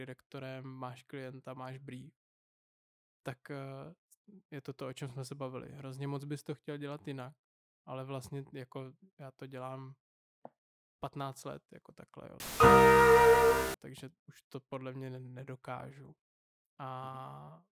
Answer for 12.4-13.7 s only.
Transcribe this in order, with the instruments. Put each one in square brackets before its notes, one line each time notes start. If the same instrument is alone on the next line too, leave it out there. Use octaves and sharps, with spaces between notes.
[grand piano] C2 D#6 [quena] A#4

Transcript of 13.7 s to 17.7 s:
takže už to podle mě nedokážu. A